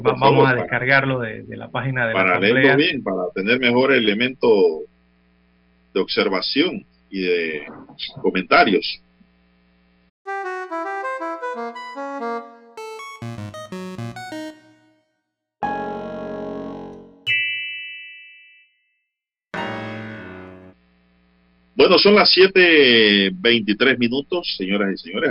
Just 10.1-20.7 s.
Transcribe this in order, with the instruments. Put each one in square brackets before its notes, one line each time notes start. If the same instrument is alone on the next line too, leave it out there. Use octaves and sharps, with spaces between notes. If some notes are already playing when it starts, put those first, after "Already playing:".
[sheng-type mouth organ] G4
F#4
E4
G4
C5
E4
B4
A#3
B5
C#4
A#3
[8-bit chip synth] A4
C#6
A#2
G#2
D#5
F#3
A#2
F#5
D#4
[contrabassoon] F#1 [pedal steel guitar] A3 C#4 [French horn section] G#4 D#5 [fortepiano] G#5
[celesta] B6 C7 D7 E7 F#7
[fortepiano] A#1 G3 A#5 [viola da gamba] A2 D#4 C#5
[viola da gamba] F#2